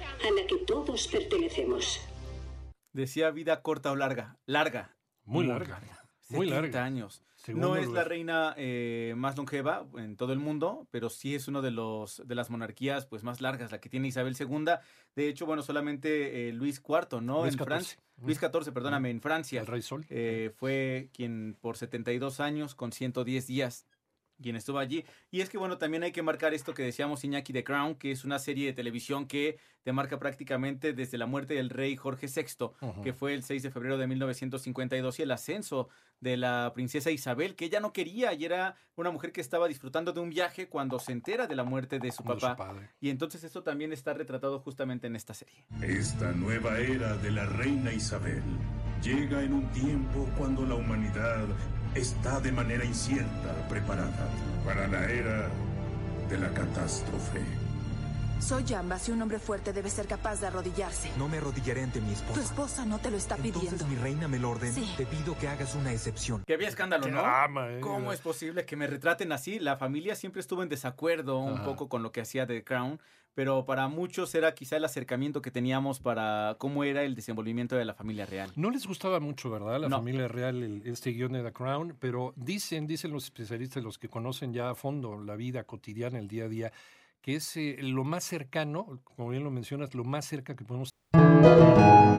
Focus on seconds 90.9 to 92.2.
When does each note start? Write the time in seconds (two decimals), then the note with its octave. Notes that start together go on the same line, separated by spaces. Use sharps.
91.14 D3 E3
91.43 F4 B4 D#5
91.58 B2 E3
91.76 G#2 B2 G#5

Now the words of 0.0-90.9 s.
a la que todos pertenecemos. Decía vida corta o larga, larga. Muy larga. Muy larga. años no es la reina eh, más longeva en todo el mundo, pero sí es uno de los de las monarquías pues más largas, la que tiene Isabel II. De hecho, bueno, solamente eh, Luis IV, ¿no? Luis en Francia. Luis XIV, perdóname, en Francia. El rey Sol. Eh, fue quien por 72 años, con 110 días, quien estuvo allí. Y es que, bueno, también hay que marcar esto que decíamos Iñaki The Crown, que es una serie de televisión que te marca prácticamente desde la muerte del rey Jorge VI, que fue el 6 de febrero de 1952, y el ascenso de la princesa Isabel, que ella no quería y era una mujer que estaba disfrutando de un viaje cuando se entera de la muerte de su De su papá. padre. y entonces esto también está retratado justamente en esta serie. Esta nueva era de la reina Isabel llega en un tiempo cuando la humanidad está de manera incierta preparada para la era de la catástrofe. Soy Jambas y un hombre fuerte debe ser capaz de arrodillarse. No me arrodillaré ante mi Tu esposa. esposa no te lo está Entonces, pidiendo. mi reina me lo ordena. Sí. Te pido que hagas una excepción. Que había escándalo, Qué ¿no? drama, eh. ¿Cómo es posible que me retraten así? La familia siempre estuvo en desacuerdo un poco con lo que hacía The Crown, pero para muchos era quizá el acercamiento que teníamos para cómo era el desenvolvimiento de la familia real. No les gustaba mucho, ¿verdad? La No. familia real, el- este guion de The Crown, pero dicen, dicen los especialistas, los que conocen ya a fondo la vida cotidiana, el día a día, que es eh, lo más cercano, como bien lo mencionas, lo más cerca que podemos